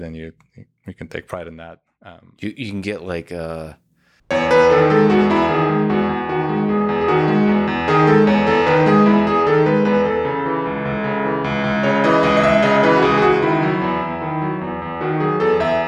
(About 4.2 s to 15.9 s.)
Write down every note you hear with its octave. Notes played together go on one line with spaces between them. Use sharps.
E2 C#5
E2 B4
D#3 A4
G#3 A4
E2 F#4
E2 E4
D#3 G#4
G#3
E2 F#4
E2
D#3 F#4
G#3
E2 G#4
E2
G#4
D#3 F#4
G#3
E2
E2
D#3 G#4
G#3 A4
E2 C#5
E2 A4
D#3 B4
G#3 G#4
E2 E4
E2 G#4
D#3 A4
G#3 B4
E2 B4
E2 A4
C#3
E3
C#2
C#2
C#3
E3
C#2
C#2
C#3 C#5
E3 D#5
C#2 D#5
D#5
C#2 E5
C#3 D#5
E3 B4
F#4
C#2 G#4
G#4
C#2 F#4
D#3 E4
F#3
E2
E2
D#3
F#3
E2
E2
D#3 F#4
F#3 G#4
E2 A4
E2 E5